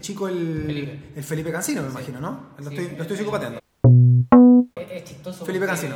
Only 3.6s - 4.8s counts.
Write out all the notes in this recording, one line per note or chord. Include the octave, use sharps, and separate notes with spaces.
B2
B3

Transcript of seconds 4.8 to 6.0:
Es, es chistoso. Felipe Cancino.